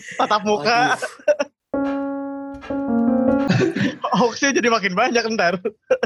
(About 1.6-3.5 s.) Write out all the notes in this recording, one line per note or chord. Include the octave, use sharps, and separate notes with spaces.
C#4
C#4
A#3
C4
C#4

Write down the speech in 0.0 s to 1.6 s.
tatap muka,